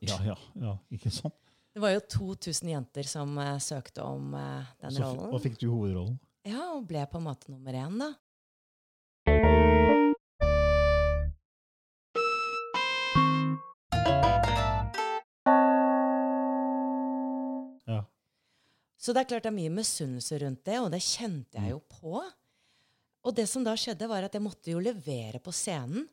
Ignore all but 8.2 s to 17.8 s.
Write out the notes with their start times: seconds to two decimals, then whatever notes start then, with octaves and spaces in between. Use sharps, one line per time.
9.27 D2 A3
9.43 D#2 A#4
9.89 D4
10.41 D1 D2 D5
12.16 A#4 E6
12.74 C5 B5
13.15 D#3 C4 C#6
13.92 D#2 A2 D#3 F4 F5
14.05 E2 C#3 E4 C#5
14.23 A#1 G#2 G3 B3 E4
14.43 A#3 D4 F5 A#5
14.56 D4 E5 A5
14.94 G4 A4
15.46 C4 C#5 D#5 A5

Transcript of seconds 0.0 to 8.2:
Ja, ja, ja, ikke sant? Det var jo 2000 jenter som eh, søkte om eh, den Så, rollen. og fikk du hovedrollen? Ja, og ble på en måte nummer én, da.